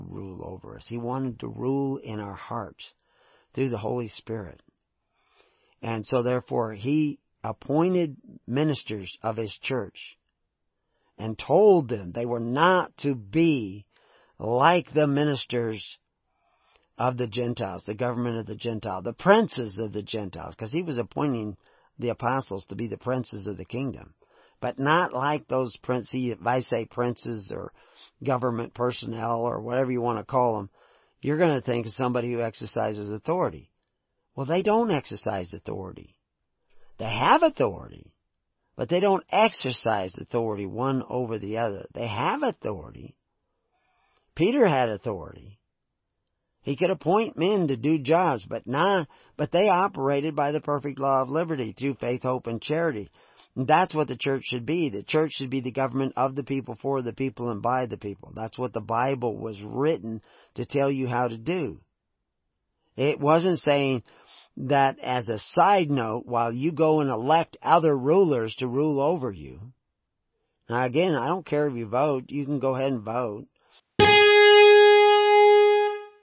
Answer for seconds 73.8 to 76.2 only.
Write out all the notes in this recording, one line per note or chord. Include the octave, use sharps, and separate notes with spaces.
G#4 G#5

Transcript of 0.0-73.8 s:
rule over us. He wanted to rule in our hearts through the Holy Spirit. And so therefore, he appointed ministers of his church and told them they were not to be like the ministers of the Gentiles, the government of the Gentiles, the princes of the Gentiles, because he was appointing the apostles to be the princes of the kingdom. But not like those princes, if I say princes or government personnel or whatever you want to call them, you're going to think of somebody who exercises authority. Well, they don't exercise authority. They have authority, but they don't exercise authority one over the other. They have authority. Peter had authority. He could appoint men to do jobs, but not, but they operated by the perfect law of liberty through faith, hope, and charity. And that's what the church should be. The church should be the government of the people, for the people, and by the people. That's what the Bible was written to tell you how to do. It wasn't saying that as a side note, while you go and elect other rulers to rule over you. Now again, I don't care if you vote. You can go ahead and vote.